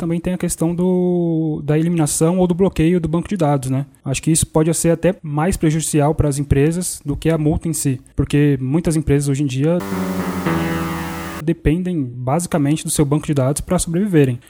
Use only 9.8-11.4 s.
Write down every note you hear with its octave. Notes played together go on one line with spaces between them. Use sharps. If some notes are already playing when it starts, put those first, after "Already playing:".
Already playing: G2 G3
F#2 F#3
F2 F3
E2 E3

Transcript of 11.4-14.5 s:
dependem basicamente do seu banco de dados para sobreviverem.